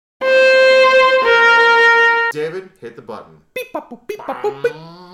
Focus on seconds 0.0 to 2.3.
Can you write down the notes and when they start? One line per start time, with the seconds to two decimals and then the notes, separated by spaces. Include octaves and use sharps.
0.24 C5
1.24 A#4